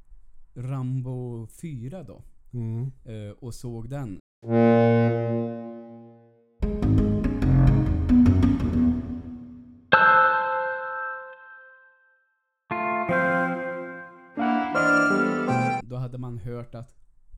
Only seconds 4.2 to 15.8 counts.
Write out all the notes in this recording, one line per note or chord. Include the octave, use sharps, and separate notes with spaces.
A#2
G#3
G#1
G#3
C#4
F1
G#2
E2
B3
F#2
C#4
D#1
E2
C5 A5 E6 F#6
A3 F4
F3 C4 C5 F5
A#3 D4 E4 F5 F#5
E3 D4 C5 D5 D#5 F6
E3 G3 B3 G4 A4
B2 A3 C5 G5